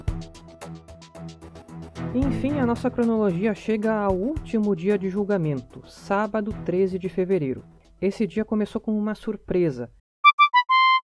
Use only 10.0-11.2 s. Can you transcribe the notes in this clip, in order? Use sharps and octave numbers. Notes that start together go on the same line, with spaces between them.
D6
D6
B5
C6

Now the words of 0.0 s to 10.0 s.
Enfim, a nossa cronologia chega ao último dia de julgamento, sábado 13 de fevereiro. Esse dia começou com uma surpresa.